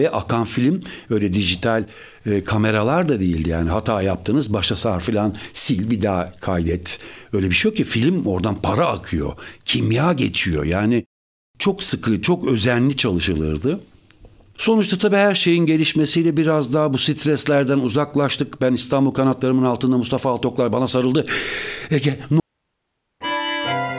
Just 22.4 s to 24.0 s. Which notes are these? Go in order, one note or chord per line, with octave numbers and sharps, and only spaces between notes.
D4 E4 B5
C3 B4 F5